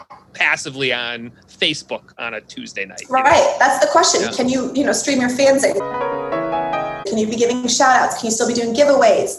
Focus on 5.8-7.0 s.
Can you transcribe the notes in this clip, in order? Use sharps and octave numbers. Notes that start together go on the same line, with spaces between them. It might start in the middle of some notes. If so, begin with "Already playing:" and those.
Already playing: C#3 B4 D#5
B3 B4
A#4 C#5
C#3
E3 C#5 E5
B3 E5 G#5
C#3 D#5 G5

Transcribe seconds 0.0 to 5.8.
it passively on Facebook on a Tuesday night. Right. Know? That's the question. Yeah. Can you, you know, stream your fans in?